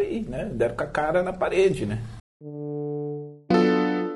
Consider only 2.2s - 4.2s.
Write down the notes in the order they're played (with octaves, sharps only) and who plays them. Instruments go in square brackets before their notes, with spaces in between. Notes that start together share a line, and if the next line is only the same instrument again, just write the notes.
[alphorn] D3
[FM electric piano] F#3 F4 [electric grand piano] B3 A4 [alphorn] D4